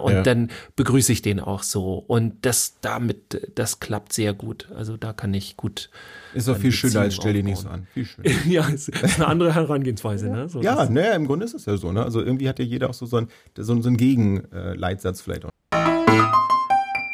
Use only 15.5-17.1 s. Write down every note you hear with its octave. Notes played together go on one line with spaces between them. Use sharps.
A1
E4
A2
D#6
C6
C6
G5
D7